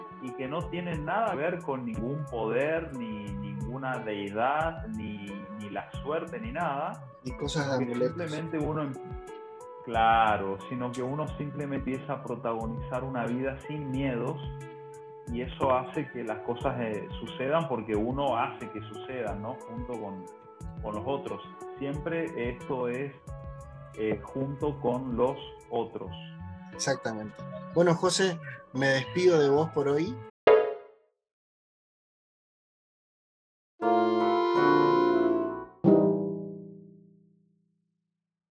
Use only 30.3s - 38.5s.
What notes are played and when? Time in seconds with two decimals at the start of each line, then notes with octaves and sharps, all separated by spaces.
30.47 G#4 A4 B4 C#5 D#5 F5
33.82 A2 A#3 F4
34.20 G4 A4 B4
34.55 A#1 D3 C4 F#4 B4
35.10 E4
35.84 E3 G3 D#4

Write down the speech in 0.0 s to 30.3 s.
y que no tienen nada que ver con ningún poder, ni ninguna deidad, ni, ni la suerte, ni nada. Y cosas que simplemente uno, claro, sino que uno simplemente empieza a protagonizar una vida sin miedos y eso hace que las cosas eh, sucedan porque uno hace que sucedan, ¿no? Junto con, con los otros. Siempre esto es eh, junto con los otros. Exactamente. Bueno, José, me despido de vos por hoy.